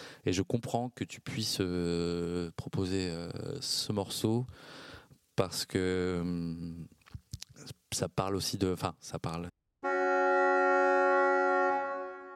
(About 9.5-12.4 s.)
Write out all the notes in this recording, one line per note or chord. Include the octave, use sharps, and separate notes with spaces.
C#4 F#4